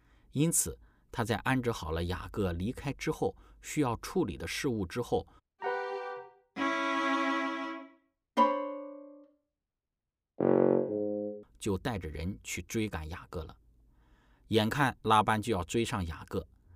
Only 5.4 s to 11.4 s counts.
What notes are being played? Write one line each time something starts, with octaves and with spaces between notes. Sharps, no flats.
G4 B4 F#5 A#5
C#4 E4
D4 C5 C#5 B5
F#1
G#2